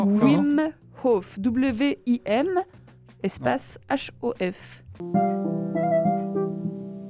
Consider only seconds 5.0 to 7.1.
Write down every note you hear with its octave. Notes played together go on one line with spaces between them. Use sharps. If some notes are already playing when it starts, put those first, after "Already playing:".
Already playing: F3
G3 F5
E3
E3 E5
F5
E5
G3 F5
E3 G4
G3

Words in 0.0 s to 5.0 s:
Wim Hof. W-I-M, espace H-O-F.